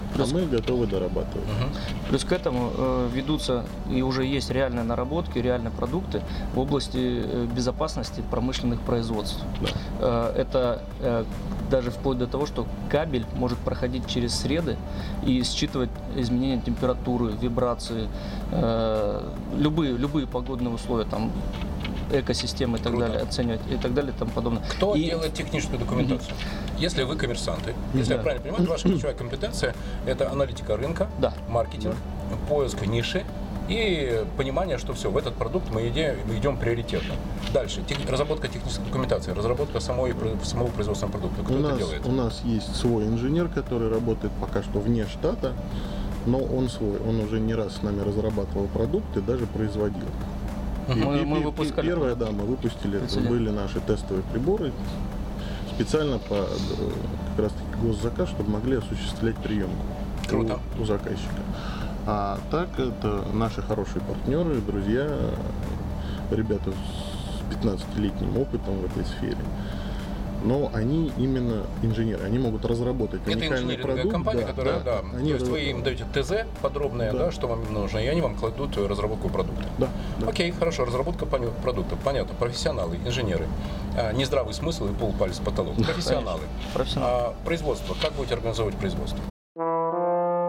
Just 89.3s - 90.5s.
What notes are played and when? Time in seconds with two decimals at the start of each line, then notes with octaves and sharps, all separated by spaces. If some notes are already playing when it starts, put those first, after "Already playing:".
89.57 E3
89.92 F3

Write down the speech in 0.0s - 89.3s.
А мы готовы дорабатывать. Угу. Плюс к этому э, ведутся и уже есть реальные наработки, реальные продукты в области э, безопасности промышленных производств. Да. Э, это э, даже вплоть до того, что кабель может проходить через среды и считывать изменения температуры, вибрации, э, любые, любые погодные условия, там экосистемы и так Круто. далее, оценивать и так далее и тому подобное. Кто и... делает техническую документацию? Mm-hmm. Если вы коммерсанты, если да. я правильно понимаю, ваша ключевая компетенция– это аналитика рынка, да. маркетинг, да. поиск ниши и понимание, что все, в этот продукт мы идем, мы идем приоритетно. Дальше, тех, разработка технической документации, разработка самой, самого производственного продукта. Кто у это нас, делает? У нас есть свой инженер, который работает пока что вне штата, но он свой. Он уже не раз с нами разрабатывал продукты, даже производил. Мы, и, мы выпускали. Первое, да, мы выпустили, это были наши тестовые приборы специально по э, как раз таки госзаказ, чтобы могли осуществлять приемку Круто. У, у заказчика. А так это наши хорошие партнеры, друзья, ребята с 15-летним опытом в этой сфере но они именно инженеры, они могут разработать Это уникальный продукт. компания, да, которая, да, да. Они то есть вы им даете ТЗ подробное, да. да, что вам нужно, и они вам кладут разработку продукта. Да, да. Окей, хорошо, разработка продукта, понятно, профессионалы, инженеры. А, не здравый смысл и пол палец потолок. Профессионалы. Профессионалы. А, производство, как будете организовывать производство?